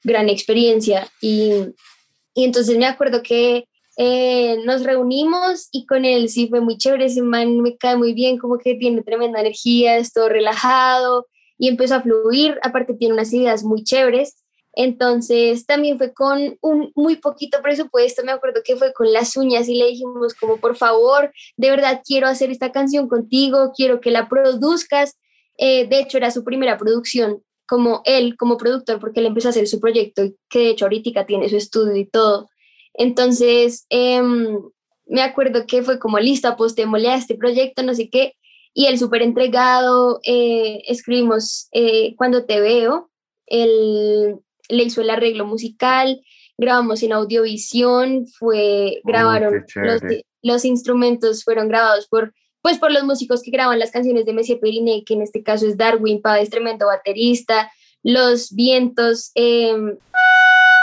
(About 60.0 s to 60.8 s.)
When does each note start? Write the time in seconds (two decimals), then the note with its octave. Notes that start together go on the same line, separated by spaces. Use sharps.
60.15 F#5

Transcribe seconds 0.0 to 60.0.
gran experiencia. Y, y entonces me acuerdo que eh, nos reunimos y con él sí fue muy chévere, ese man me cae muy bien, como que tiene tremenda energía, es todo relajado y empezó a fluir, aparte tiene unas ideas muy chéveres. Entonces también fue con un muy poquito presupuesto, me acuerdo que fue con las uñas y le dijimos como por favor, de verdad quiero hacer esta canción contigo, quiero que la produzcas. Eh, de hecho era su primera producción como él, como productor, porque él empezó a hacer su proyecto, que de hecho ahorita tiene su estudio y todo. Entonces, em, me acuerdo que fue como, listo, apostémosle a este proyecto, no sé qué, y él súper entregado, eh, escribimos eh, Cuando te veo, él le hizo el arreglo musical, grabamos en audiovisión, fue, grabaron, los, los, instrumentos fueron grabados por, pues por los músicos que graban las canciones de Messi Periné, que en este caso es Darwin Pávez, tremendo baterista, los Vientos, em,